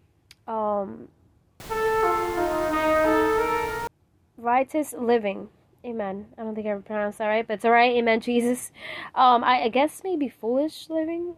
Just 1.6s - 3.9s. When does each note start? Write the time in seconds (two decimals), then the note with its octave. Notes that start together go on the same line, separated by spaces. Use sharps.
1.70 A4
2.04 F4
2.38 D#4
2.71 D#4
3.05 A4
3.38 A#4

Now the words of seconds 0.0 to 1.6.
um